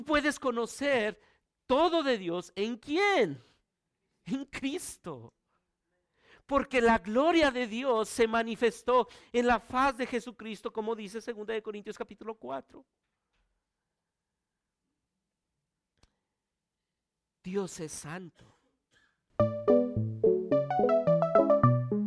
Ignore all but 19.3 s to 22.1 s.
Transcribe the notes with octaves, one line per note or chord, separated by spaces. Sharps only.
A2 D5
G#3 B3 D5
A2
F#3 A3
C#3 D5
F#5
G#3 B3
E5
E3 D5
E5
G#3 C#4 E4 E5
D5
B2 D5
G#3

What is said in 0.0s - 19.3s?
puedes conocer todo de Dios en quién? En Cristo. Porque la gloria de Dios se manifestó en la faz de Jesucristo, como dice 2 Corintios capítulo 4. Dios es santo.